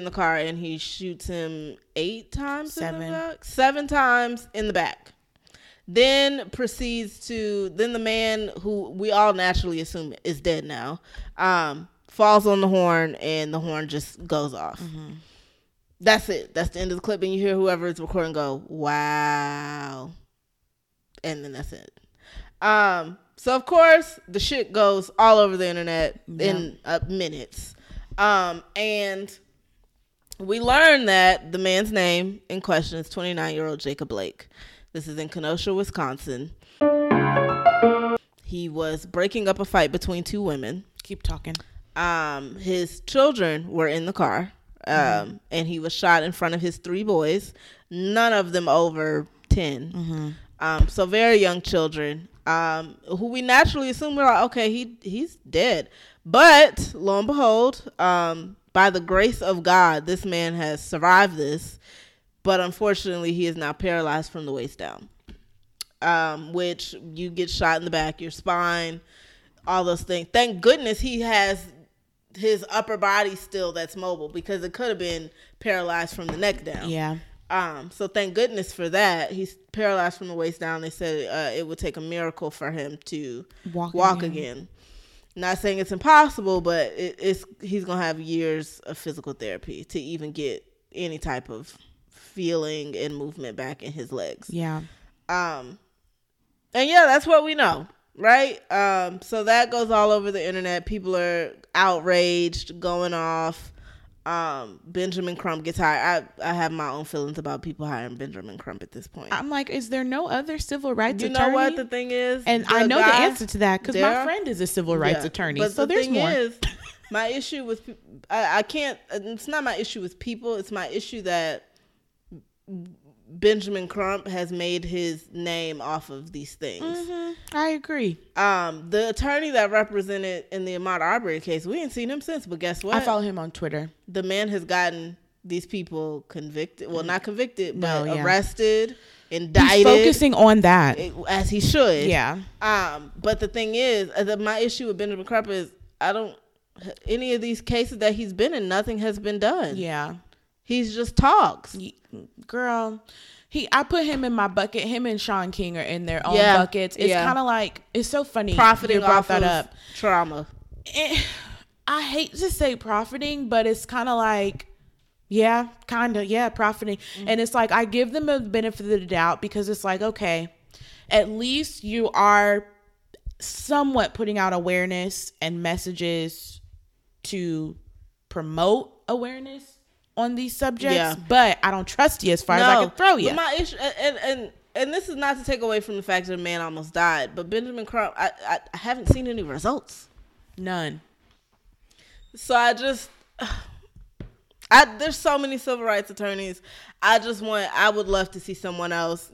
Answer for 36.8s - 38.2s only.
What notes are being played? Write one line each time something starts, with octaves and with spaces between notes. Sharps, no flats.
D4
C#2
C#5
E6
F5
A#3